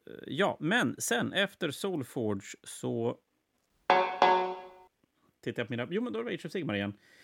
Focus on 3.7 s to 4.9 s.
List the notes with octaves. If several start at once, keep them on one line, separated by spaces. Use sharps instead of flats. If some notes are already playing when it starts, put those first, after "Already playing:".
F#3
F#3